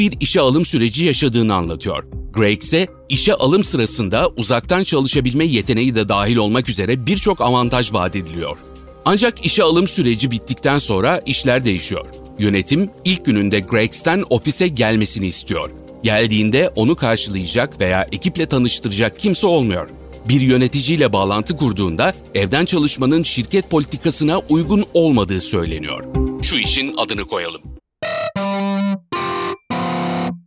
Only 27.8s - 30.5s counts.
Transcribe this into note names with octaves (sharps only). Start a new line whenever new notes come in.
D#5 E5
G3
F4 G4
F3 B3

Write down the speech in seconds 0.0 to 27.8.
bir işe alım süreci yaşadığını anlatıyor. Gregs'e işe alım sırasında uzaktan çalışabilme yeteneği de dahil olmak üzere birçok avantaj vaat ediliyor. Ancak işe alım süreci bittikten sonra işler değişiyor. Yönetim ilk gününde Gregs'ten ofise gelmesini istiyor. Geldiğinde onu karşılayacak veya ekiple tanıştıracak kimse olmuyor. Bir yöneticiyle bağlantı kurduğunda evden çalışmanın şirket politikasına uygun olmadığı söyleniyor. Şu işin adını koyalım.